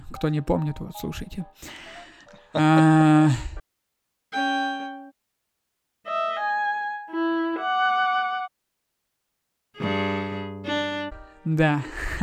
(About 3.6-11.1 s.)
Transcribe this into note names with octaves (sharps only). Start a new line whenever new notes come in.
C#4 G5
D#5 E5
G#5
E4
F#5 D6
G2 G#4
D4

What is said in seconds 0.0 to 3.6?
Кто не помнит, вот слушайте. А,